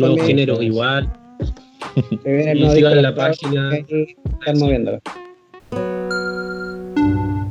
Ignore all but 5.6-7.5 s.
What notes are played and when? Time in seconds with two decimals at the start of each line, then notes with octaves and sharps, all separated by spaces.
5.72 F#3 B3
6.11 F6
6.96 C2 G2 A#2 D4